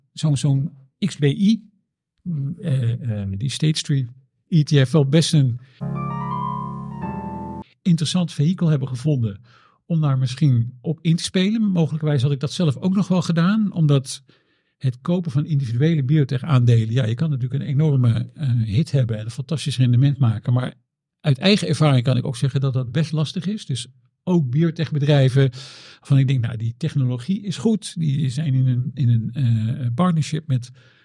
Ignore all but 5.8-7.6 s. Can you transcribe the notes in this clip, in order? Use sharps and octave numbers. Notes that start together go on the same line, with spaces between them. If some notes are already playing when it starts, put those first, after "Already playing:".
Already playing: C#2 C#3 F3 G#3
D6
A#5
B5
C6
A#5
E2 B2 G3 A5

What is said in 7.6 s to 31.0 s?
interessant vehikel hebben gevonden om daar misschien op in te spelen. Mogelijkerwijs had ik dat zelf ook nog wel gedaan, omdat het kopen van individuele biotech aandelen, ja, je kan natuurlijk een enorme eh, hit hebben en een fantastisch rendement maken, maar uit eigen ervaring kan ik ook zeggen dat dat best lastig is. Dus ook biotechbedrijven van ik denk, nou, die technologie is goed. Die zijn in een, in een partnership met